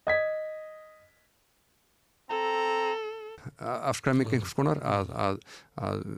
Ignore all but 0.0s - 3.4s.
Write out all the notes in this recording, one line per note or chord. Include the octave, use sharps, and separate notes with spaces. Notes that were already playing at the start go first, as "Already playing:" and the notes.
D#5 G#6 B6
C4 A4 A#5